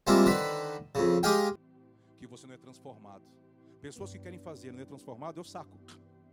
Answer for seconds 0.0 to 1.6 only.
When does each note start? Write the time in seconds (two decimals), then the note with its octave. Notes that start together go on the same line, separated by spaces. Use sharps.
0.07 G3 G#3 A#3 C4 E4 F4
0.26 D3 D#3 B4 C5 B5
0.95 F2 C#3
1.23 G#3 G4 G#4 D#5 F5 G5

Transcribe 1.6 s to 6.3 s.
que você não é transformado. Pessoas que querem fazer não é transformado, eu saco.